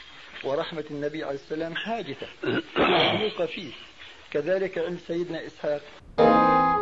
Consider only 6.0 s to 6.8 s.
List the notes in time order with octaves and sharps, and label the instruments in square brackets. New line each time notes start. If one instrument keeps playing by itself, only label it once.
[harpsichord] E3 [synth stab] A#3 D#4 A#4 [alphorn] C4 [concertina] G#4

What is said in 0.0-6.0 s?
ورحمة النبي عليه السلام حادثة مخلوقة فيه. كذلك علم سيدنا إسحاق